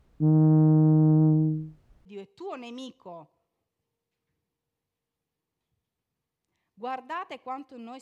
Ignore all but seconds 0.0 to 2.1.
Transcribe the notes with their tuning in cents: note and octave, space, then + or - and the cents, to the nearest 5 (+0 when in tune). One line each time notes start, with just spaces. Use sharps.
D#3 +0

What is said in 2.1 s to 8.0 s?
Dio, è tuo nemico. Guardate quanto noi